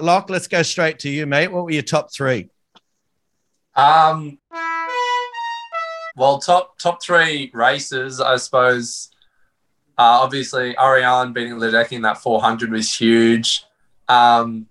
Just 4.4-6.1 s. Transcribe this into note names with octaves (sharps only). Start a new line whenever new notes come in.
E4
B4
A#5
E5